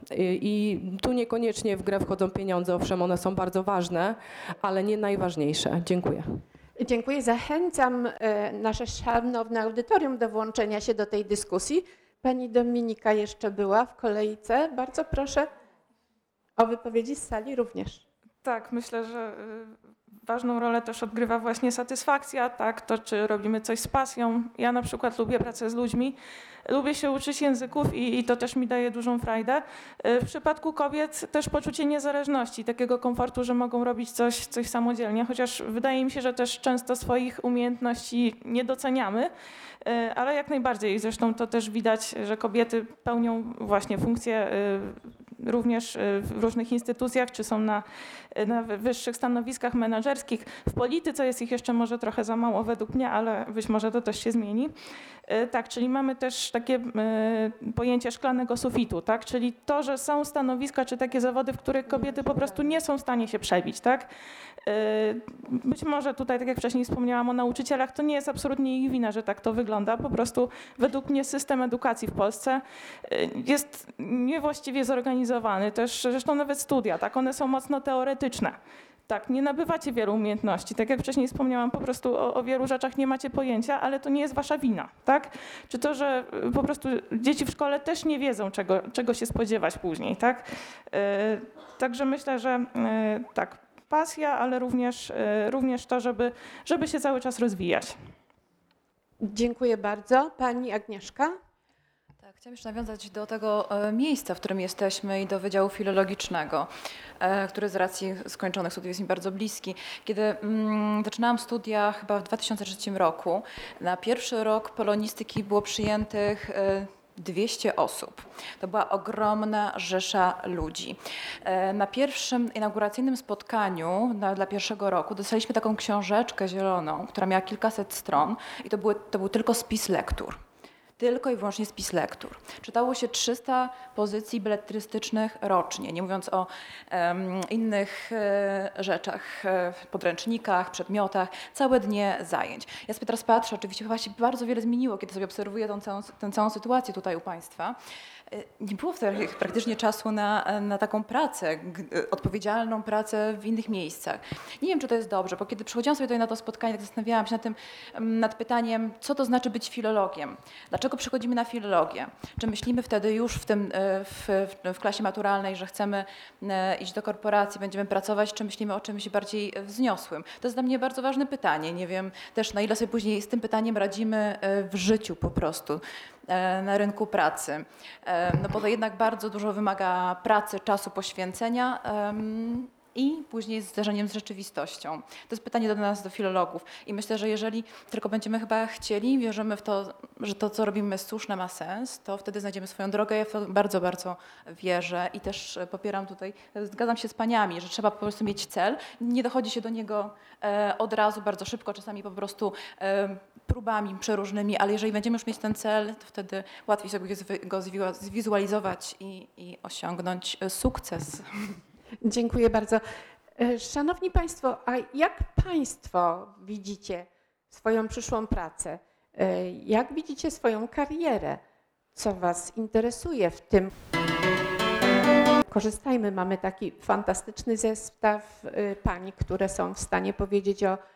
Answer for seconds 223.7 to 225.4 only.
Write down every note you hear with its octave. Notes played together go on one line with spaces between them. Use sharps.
E3
E3
F#3
F#3
F#3 A3
G3 B3
B3 D4
B3 D4